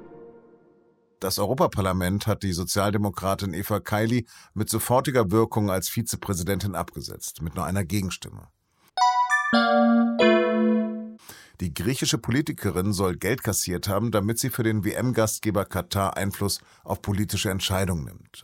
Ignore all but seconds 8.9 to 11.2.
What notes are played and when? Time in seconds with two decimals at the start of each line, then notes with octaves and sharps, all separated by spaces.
8.97 F#5 B5
9.30 D6 A6
9.53 A#3 D5 F5 F#5
10.19 A3 F4 B4 E5